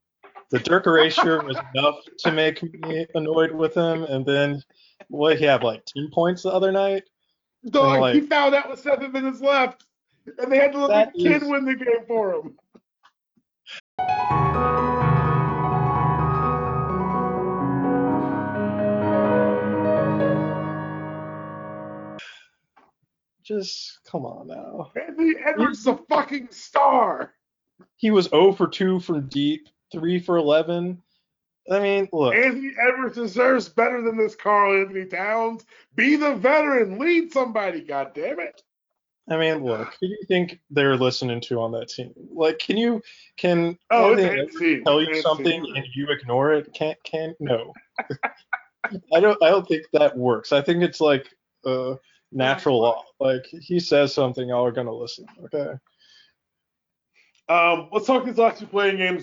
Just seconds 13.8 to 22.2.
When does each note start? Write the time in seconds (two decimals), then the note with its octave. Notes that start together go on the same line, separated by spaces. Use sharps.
13.99 F#5
14.08 G#5
14.19 B5
14.30 D#2 C#6
14.54 B3 D#6
14.77 B3 B5
15.01 D#2 C#6
15.17 D#6
15.25 D#2 C#6
15.47 D#2 B5
15.64 F#5
15.71 D#2 G#5
15.86 C#6
15.95 D#2 B5
16.18 D#2 D#6
16.35 D#6
16.42 B3 C#6
16.56 C#6
16.65 D#2 D#6
16.89 F#3 C#6
17.00 B5
17.10 B3 C#6
17.37 F#3
17.60 C#3
17.84 B3
18.07 G#2
18.31 G#2
18.55 G#3
18.78 G#3
19.01 G#2 D#5
19.13 C#5
19.24 G#2 B4
19.36 C#5
19.49 G#3
19.73 G#2
19.85 D#5
19.96 D#3 C#5
20.20 D#3 C#5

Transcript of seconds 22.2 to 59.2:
Just come on now. Anthony Edwards is a fucking star. he was 0 for 2 from deep, 3 for 11. I mean, look. Anthony Edwards deserves better than this Karl-Anthony Towns. Be the veteran. Lead somebody, God damn it. I mean, look, who do you think they're listening to on that team? Like, can you can Oh, Anthony. Tell you It's something and you ignore it? Can't can no. I don't I don't think that works. I think it's like uh natural law. Like he says something, y'all are gonna listen. Okay. Um, let's talk these last two play-in games.